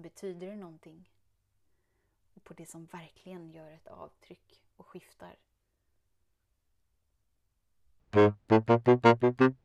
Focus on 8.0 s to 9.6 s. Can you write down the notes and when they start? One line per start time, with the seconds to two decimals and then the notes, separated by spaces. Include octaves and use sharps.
8.15 G#2
8.51 A2
8.69 A#2
8.87 B2
9.05 A#2
9.23 B2
9.40 C3